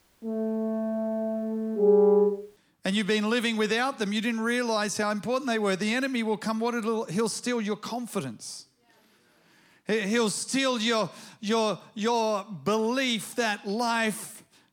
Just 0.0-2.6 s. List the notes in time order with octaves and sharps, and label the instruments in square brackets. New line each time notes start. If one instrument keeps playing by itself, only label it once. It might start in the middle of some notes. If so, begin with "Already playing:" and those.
[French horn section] A3
[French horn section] G3 [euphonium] G#4